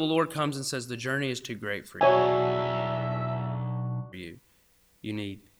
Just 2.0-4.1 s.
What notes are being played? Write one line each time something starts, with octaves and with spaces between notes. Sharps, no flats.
B1 E2 D4 F#4 C#5 E5 G#5